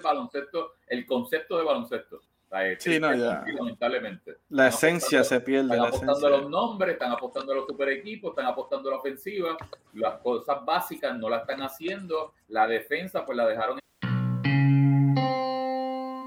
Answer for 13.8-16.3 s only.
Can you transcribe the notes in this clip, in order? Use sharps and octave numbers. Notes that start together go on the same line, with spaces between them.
B1
C#3
C4